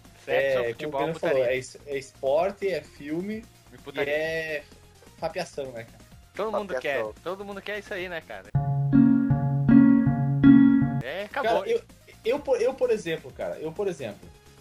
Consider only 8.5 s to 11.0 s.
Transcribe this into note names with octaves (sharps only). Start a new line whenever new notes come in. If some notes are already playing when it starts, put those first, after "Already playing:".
C#3
A#3 C#4
C#3
A#3 C#4
C#3
A#3 C#4
C#3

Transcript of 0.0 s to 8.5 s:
Sexo, é, futebol, como o falou, é, é, esporte, é filme e, e é fapiação, né, cara? Todo mundo quer, todo mundo quer isso aí, né, cara?